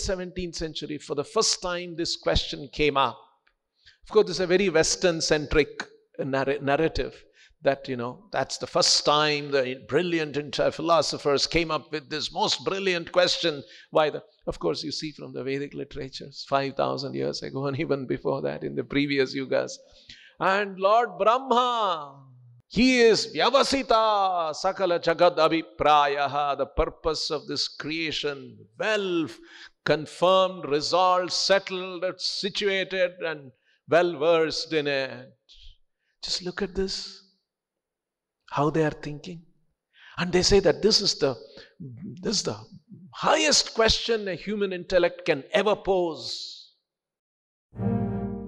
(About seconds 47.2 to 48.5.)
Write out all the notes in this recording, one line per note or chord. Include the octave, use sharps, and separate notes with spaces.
A#1 G#2 G3 A#3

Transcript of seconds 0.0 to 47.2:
17th century, for the first time this question came up. Of course, is a very Western centric narrative that, you know, that's the first time the brilliant philosophers came up with this most brilliant question. Why the, of course, you see from the Vedic literatures 5,000 years ago and even before that in the previous yugas. And Lord Brahma, he is Vyavasita Sakala Jagad Abhiprayaha, the purpose of this creation, well confirmed, resolved, settled, situated, and well versed in it. Just look at this. How they are thinking. And they say that this is the this is the highest question a human intellect can ever pose.